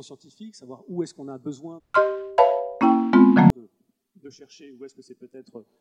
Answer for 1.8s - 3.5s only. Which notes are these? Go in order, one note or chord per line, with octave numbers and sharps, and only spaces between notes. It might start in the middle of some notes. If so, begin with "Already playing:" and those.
G4 D#5 C6 F6
B4 C#5 E5 F5 A5 B5
A#3 C#4 E4 G5
G#3 B3 C4 F4
D3 D#3 F3 F#3 A3 A#3